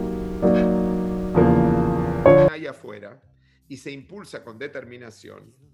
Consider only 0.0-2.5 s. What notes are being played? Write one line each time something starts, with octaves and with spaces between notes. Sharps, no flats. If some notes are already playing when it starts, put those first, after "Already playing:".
Already playing: F#3 A#3 D#4 G4
F#3 A#3 D#4 D5
E2 C#3 F3 A#3
D3 F3 C#5